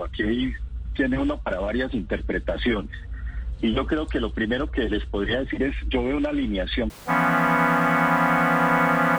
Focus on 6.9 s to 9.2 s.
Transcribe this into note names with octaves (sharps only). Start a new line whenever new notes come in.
E3 F3 B3 C#4